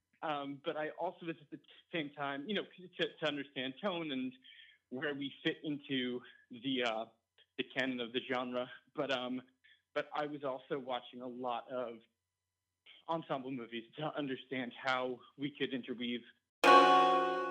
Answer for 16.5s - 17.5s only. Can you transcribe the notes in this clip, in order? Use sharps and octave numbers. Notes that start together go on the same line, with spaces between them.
F3 C#4 F#4